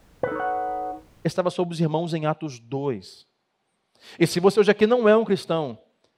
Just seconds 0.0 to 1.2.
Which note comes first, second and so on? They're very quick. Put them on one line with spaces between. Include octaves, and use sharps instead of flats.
B4 A4 D#4 C#5 F#5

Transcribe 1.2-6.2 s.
estava sobre os irmãos em Atos 2. E se você hoje aqui não é um cristão,